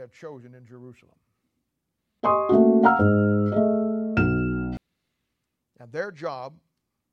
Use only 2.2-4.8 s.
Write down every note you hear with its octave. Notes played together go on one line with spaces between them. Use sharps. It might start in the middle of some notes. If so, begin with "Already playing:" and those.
G4 D#5 G#5 C6 C#6 D#6
A3 A#3 C#4 F#4
F5 F#5 A#5 E6 F6
G#2
A3 G#4 D#5
B1 B2 F6 E7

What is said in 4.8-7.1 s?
And their job